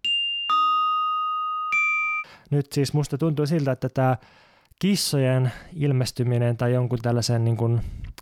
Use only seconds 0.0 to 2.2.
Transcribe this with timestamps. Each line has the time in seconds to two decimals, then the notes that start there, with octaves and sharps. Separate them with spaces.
0.05 F7
0.50 D#6
1.72 D7